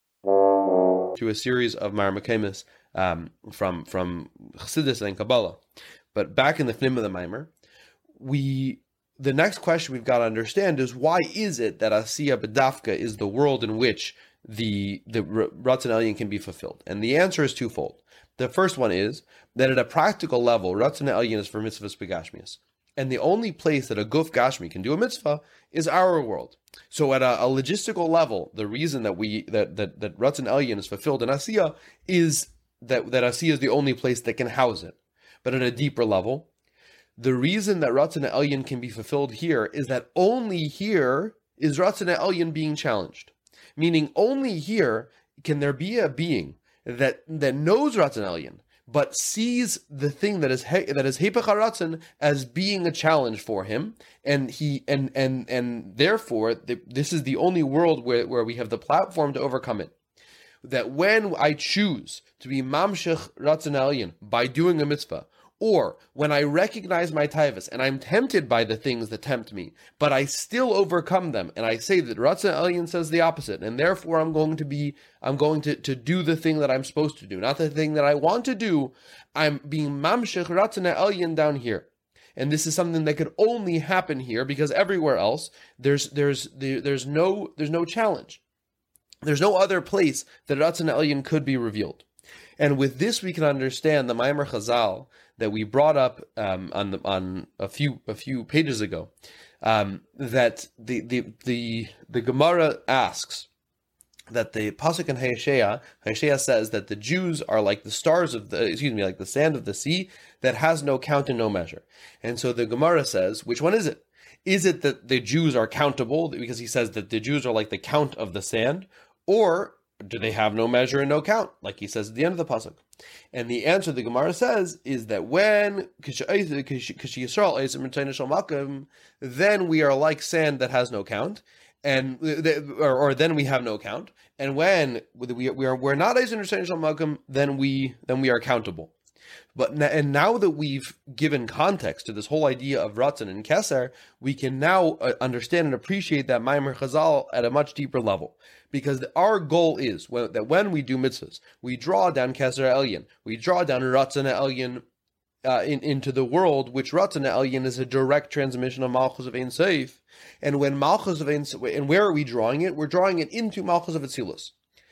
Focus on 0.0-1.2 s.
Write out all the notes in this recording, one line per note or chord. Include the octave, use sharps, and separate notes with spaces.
G2
F#2